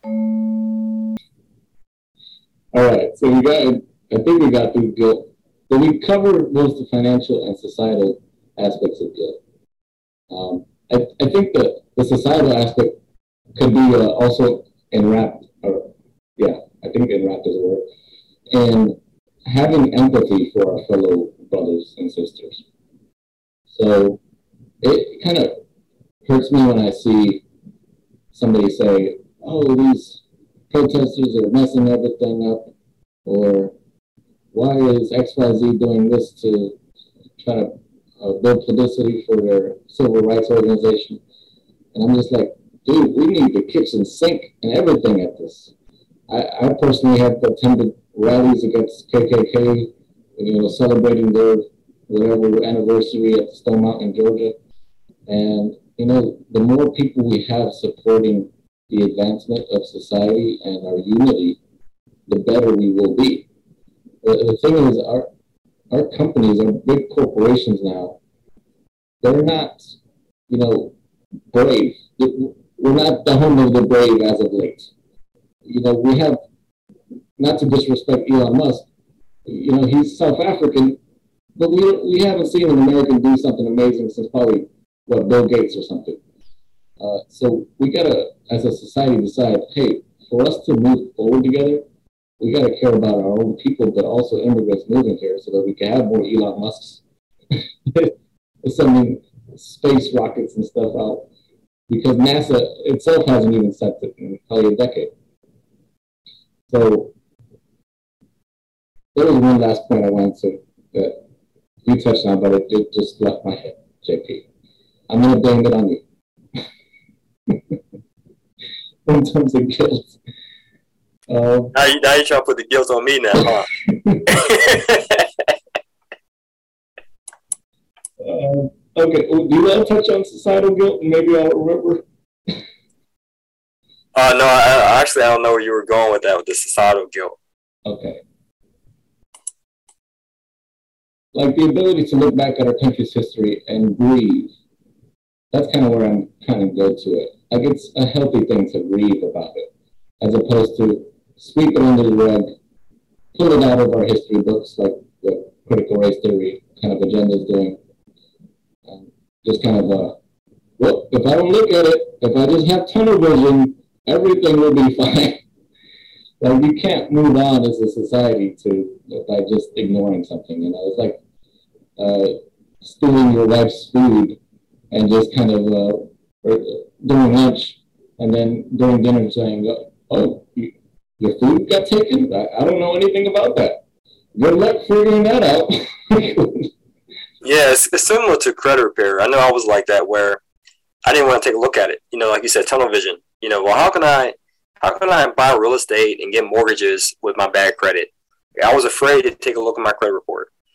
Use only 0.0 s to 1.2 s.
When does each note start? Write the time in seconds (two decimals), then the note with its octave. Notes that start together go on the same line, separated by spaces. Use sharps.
0.03 A3 C#5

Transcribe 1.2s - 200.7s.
all right. So we got I think we got through guilt, but we covered most of the financial and societal aspects of guilt. Um, I, I think that the societal aspect could be uh, also enwrapped, or yeah, I think enwrapped is a word, and having empathy for our fellow brothers and sisters. So it kind of hurts me when I see somebody say, "Oh, these protesters are messing everything up," or why is XYZ doing this to try to uh, build publicity for their civil rights organization? And I'm just like, dude, we need the kitchen sink and everything at this. I, I personally have attended rallies against KKK, you know, celebrating their whatever anniversary at Stone Mountain, Georgia. And, you know, the more people we have supporting the advancement of society and our unity, the better we will be. The, thing is, our, our companies, our big corporations now, they're not, you know, brave. We're not the home of the brave as of late. You know, we have, not to disrespect Elon Musk, you know, he's South African, but we, we haven't seen an American do something amazing since probably, what, Bill Gates or something. Uh, so we gotta, as a society, decide, hey, for us to move forward together, we gotta care about our own people, but also immigrants moving here, so that we can have more Elon Musk's sending space rockets and stuff out. Because NASA itself hasn't even set it in probably a decade. So there was one last point I wanted to that you touched on, but it, it just left my head, JP. I'm gonna blame it on you. in terms of guilt. Um, now, you, now you're trying to put the guilt on me now, huh? uh, okay, do you want to touch on societal guilt and maybe I'll remember? Uh, no, I, actually, I don't know where you were going with that, with the societal guilt. Okay. Like the ability to look back at our country's history and grieve. That's kind of where I'm kind of go to it. Like it's a healthy thing to grieve about it, as opposed to sweep it under the rug, pull it out of our history books, like the critical race theory kind of agenda is doing. Um, just kind of, uh, well, if I don't look at it, if I just have tunnel vision, everything will be fine. like you can't move on as a society to by just ignoring something. You know, it's like uh, stealing your wife's food and just kind of uh, during lunch and then during dinner saying, "Oh, you, your food got taken? I, I don't know anything about that. Good luck figuring that out. yeah, it's, it's similar to credit repair. I know I was like that where I didn't want to take a look at it. You know, like you said, tunnel vision. You know, well, how can I, how can I buy real estate and get mortgages with my bad credit? I was afraid to take a look at my credit report,